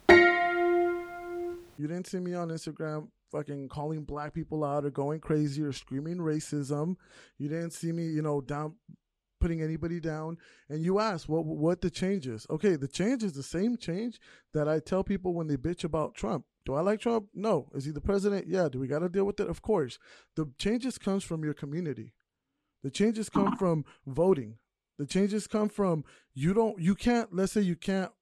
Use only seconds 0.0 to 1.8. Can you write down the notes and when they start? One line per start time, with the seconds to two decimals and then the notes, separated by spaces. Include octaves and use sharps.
0.09 F4 F5 A#6 C#7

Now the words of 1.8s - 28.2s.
You didn't see me on Instagram fucking calling black people out or going crazy or screaming racism. You didn't see me, you know, down putting anybody down. And you asked what what the change is. Okay, the change is the same change that I tell people when they bitch about Trump. Do I like Trump? No. Is he the president? Yeah. Do we got to deal with it? Of course. The changes comes from your community. The changes come uh-huh. from voting. The changes come from you don't you can't let's say you can't